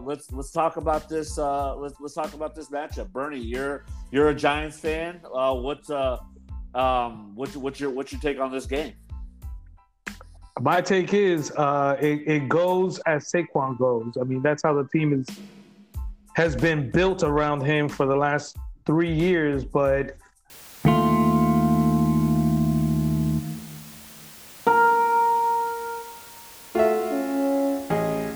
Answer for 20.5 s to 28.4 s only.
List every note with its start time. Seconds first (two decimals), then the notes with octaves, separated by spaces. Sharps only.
20.85 D#2 A3 F4
24.67 A#4
26.75 A3 F4 F#4 E5
27.11 C#4
27.90 A1 G#4 D#5